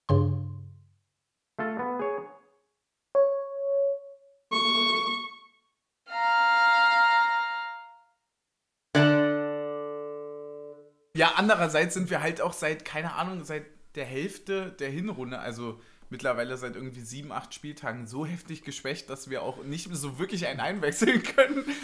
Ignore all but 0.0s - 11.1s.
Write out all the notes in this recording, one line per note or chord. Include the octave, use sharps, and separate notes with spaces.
G2 C#3 C6
A3 F4 A4
B3
G#4 C#5
C#5
C#6
F5 A#5
D3 D5 A5